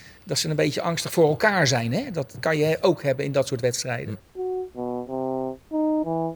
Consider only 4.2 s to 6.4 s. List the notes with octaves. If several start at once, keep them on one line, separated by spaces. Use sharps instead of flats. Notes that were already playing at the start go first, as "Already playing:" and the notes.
F#4
B2
C3
D#4
E3